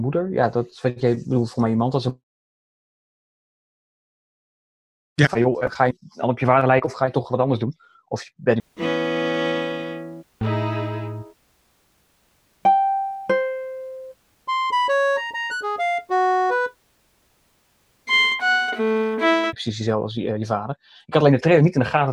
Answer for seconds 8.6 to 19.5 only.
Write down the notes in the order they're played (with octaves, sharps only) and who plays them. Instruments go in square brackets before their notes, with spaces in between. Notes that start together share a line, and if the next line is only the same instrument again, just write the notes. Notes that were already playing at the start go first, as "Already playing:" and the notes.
[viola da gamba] E3 B3 C#4
[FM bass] A2 [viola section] D#4 E4 G#4
[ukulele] G5
C5
[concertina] C6
B5
C#5
A#5
A#5
F#6
G#4
F5
F#4
B4
[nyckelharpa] C6
F#5
A3
E4 E5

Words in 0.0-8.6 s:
moeder, ja, dat is wat jij bedoelt voor mij iemand als een Ja. Van, joh, eh, ga je dan op je vader lijken of ga je toch wat anders doen? Of ben je